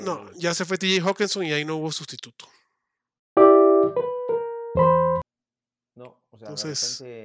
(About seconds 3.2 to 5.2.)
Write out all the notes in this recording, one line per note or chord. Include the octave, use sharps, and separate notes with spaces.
E4 G4 D5 E5 D6
B4
A#4
E2 C5 B5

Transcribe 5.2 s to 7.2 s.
No, o sea, Entonces,